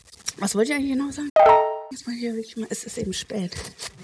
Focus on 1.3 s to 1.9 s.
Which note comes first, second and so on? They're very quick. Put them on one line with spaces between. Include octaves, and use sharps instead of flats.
D#5 G5 E5 A4 A#5